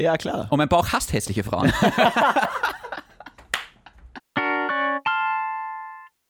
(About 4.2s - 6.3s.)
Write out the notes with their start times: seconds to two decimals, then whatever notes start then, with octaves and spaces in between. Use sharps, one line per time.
4.37 D4 F#4 A#4
4.69 C#4 D5 C#6 F#6
5.06 A5 C6 F6